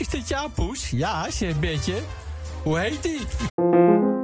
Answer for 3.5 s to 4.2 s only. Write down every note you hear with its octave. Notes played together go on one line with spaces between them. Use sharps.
F3
F3
G#3
C4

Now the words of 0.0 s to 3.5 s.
Is dit jouw poes? Ja, zegt Bertje. Hoe heet die?